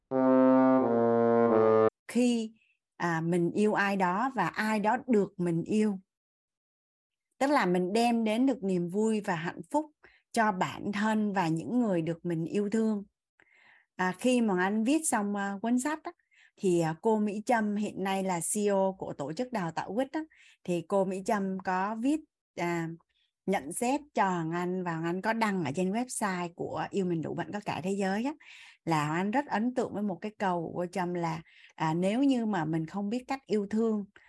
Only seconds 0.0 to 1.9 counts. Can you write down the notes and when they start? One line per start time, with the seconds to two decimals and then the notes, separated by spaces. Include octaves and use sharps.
0.12 C3
0.81 A#2
1.50 A2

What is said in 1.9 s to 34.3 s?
khi à, mình yêu ai đó và ai đó được mình yêu tức là mình đem đến được niềm vui và hạnh phúc cho bản thân và những người được mình yêu thương. À, khi mà anh viết xong uh, cuốn sách á, thì uh, cô Mỹ Trâm hiện nay là CEO của tổ chức đào tạo quýt á, thì cô Mỹ Trâm có viết à, nhận xét cho Hoàng Anh và Hoàng Anh có đăng ở trên website của yêu mình đủ bệnh có cả thế giới á, là Hoàng Anh rất ấn tượng với một cái câu của cô Trâm là à, nếu như mà mình không biết cách yêu thương